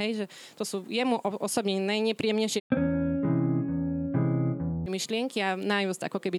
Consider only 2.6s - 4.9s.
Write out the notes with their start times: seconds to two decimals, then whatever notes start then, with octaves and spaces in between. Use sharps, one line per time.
2.72 C4
2.77 E2 C#4
3.23 C3 E3 G#3
3.68 E2
4.14 C3 E3 G#3
4.60 E2